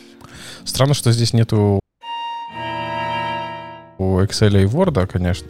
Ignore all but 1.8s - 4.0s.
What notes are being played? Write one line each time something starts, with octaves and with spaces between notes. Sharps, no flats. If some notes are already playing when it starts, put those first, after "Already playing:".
A#5
E2 A#2 E4 G5 A#5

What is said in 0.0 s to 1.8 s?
Странно, что здесь нету